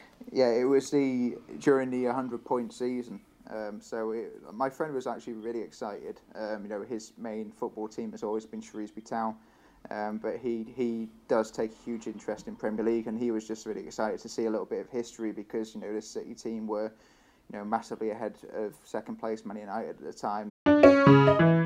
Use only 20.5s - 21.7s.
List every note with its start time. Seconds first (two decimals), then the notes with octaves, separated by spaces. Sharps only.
20.66 D4
20.83 C#4
21.06 C#3
21.27 D#5
21.39 E3